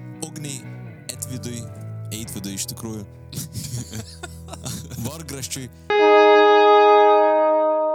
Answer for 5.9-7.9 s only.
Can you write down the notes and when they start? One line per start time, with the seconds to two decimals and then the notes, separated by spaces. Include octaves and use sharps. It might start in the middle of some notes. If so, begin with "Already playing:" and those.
Already playing: G#4
6.00 D#4
6.37 D#4